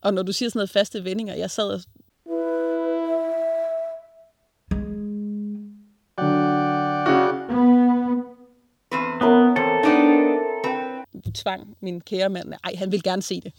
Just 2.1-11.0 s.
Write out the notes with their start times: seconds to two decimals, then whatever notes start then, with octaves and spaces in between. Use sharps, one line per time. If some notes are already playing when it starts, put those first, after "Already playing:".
2.29 E4 B4
3.06 E5
4.71 G#3
6.18 D3 F#3 D5 F#5 G5
7.06 C#3 E4 F#4
7.50 B3
8.91 E2 C4 B4
9.21 B3 C#4 E4 A#4
9.56 E2 C4 A4
9.83 B3 D4 D#4
10.64 C4 B4 G5